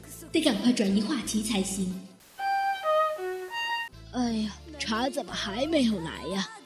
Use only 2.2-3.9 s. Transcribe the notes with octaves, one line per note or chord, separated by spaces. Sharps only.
G5
D#5
F#4
A#5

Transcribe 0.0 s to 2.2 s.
得赶快转移话题才行。